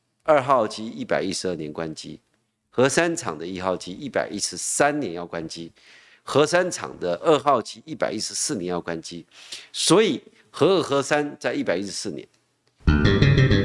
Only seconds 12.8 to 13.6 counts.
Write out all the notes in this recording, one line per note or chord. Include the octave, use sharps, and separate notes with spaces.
D2
G2
C#3
C3
G2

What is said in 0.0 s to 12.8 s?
二号机一百一十二年关机，核三厂的一号机一百一十三年要关机，核三厂的二号机一百一十四年要关机，所以核二核三在一百一十四年，